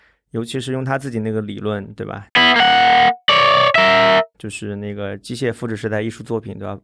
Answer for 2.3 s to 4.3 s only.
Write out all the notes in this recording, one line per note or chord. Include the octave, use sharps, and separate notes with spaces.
B3 E4
A#3 F#5
C#5 D5
A#4 E5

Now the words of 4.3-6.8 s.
就是那个机械复制时代艺术作品，对吧？